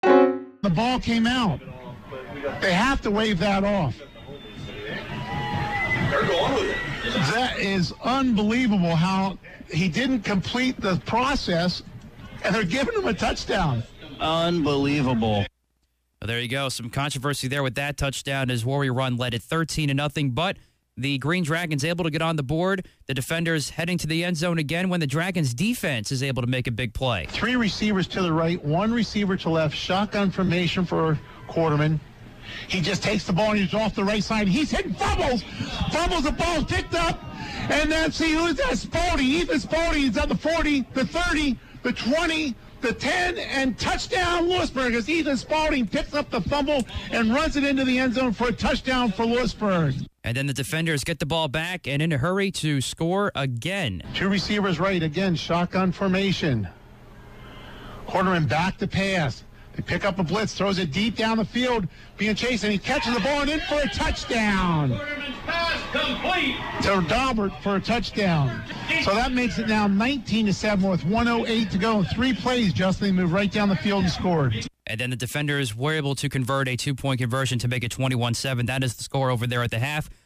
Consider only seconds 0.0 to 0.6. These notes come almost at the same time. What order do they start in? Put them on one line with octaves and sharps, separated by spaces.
F#4 C#4 C4